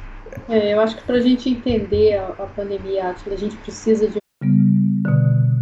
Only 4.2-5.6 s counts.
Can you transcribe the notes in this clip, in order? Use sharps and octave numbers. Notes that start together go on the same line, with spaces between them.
C#3 G3 B3
B2 D3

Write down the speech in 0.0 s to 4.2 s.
É, eu acho que para a gente entender a, a pandemia, a gente precisa de